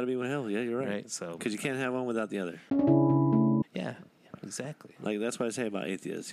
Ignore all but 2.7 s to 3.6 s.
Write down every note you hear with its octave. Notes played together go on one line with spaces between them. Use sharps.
C#4
D4
C#3 E4
C#3
A3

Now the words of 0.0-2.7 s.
got to be one hell. Yeah, you're right. Right, so- because you can't have one without the other.